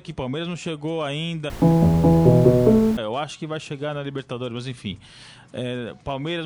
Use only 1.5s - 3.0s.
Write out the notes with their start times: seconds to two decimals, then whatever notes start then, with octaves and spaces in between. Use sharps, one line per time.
1.62 E3
1.82 E2
2.04 E3
2.25 B2
2.45 B2
2.66 A3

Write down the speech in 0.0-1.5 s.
que Palmeiras não chegou ainda.